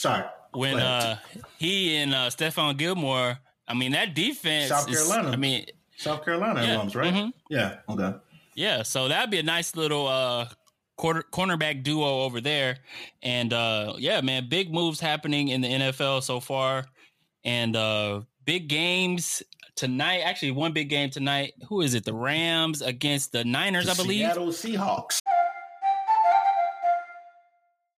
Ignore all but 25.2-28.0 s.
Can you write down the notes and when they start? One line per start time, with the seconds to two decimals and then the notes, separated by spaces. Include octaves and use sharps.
25.26 G5
25.31 F5
25.82 G5
26.08 A5
26.24 F5
26.32 G5
26.44 G5
26.57 F5
26.83 F5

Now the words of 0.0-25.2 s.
Sorry. when uh, he and uh, Stephon Gilmore. I mean that defense. South is- Carolina. I mean, South Carolina yeah, alums, right? mhm. Yeah. Okay. Yeah, so that'd be a nice little uh quarter cornerback duo over there. And uh yeah, man, big moves happening in the NFL so far. And uh big games tonight. Actually, one big game tonight. Who is it? The Rams against the Niners, The I believe. Seattle Seahawks.